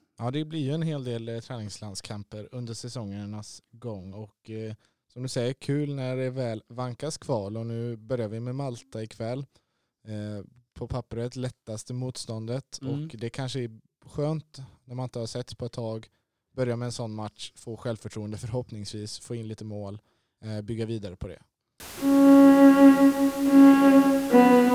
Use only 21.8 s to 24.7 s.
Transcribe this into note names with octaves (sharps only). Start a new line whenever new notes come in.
C#4
C#4
B3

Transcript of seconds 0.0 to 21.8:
Ja, det blir ju en hel del eh, träningslandskamper under säsongernas gång och eh, som du säger, kul när det väl vankas kval och nu börjar vi med Malta ikväll. Eh, på pappret lättaste motståndet mm. och det kanske är skönt när man inte har sett på ett tag. Börja med en sån match, få självförtroende förhoppningsvis, få in lite mål, eh, bygga vidare på det.